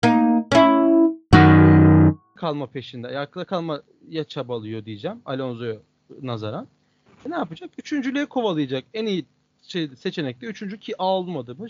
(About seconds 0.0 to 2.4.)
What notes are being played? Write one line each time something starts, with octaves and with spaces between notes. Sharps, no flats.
A#3 D#4
C#4 E4
F#2 D#3 F#4